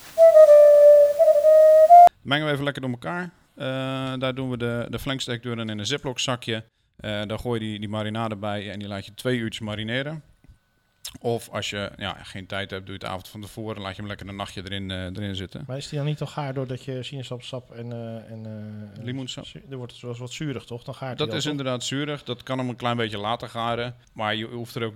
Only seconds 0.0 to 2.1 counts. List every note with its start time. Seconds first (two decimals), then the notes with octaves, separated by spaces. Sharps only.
0.19 E5
0.33 D#5
0.47 D5
1.19 E5
1.26 D#5
1.34 D5
1.43 D#5
1.89 F5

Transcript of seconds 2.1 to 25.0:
Mengen we even lekker door elkaar. Eh, daar doen we de, de flanksteak door in een ziplock zakje. Eh daar gooi je die, die marinade bij en die laat je twee uurtjes marineren. Of als je ja, geen tijd hebt, doe je het avond van tevoren. Laat je hem lekker een nachtje erin, eh, erin zitten. Maar is die dan niet al gaar doordat je sinaasappelsap en... en Limoensap. Er wordt het zoals wat zuurig, toch? Dan gaart Dat is toch? inderdaad zuurig. Dat kan hem een klein beetje laten garen. Maar je hoeft er ook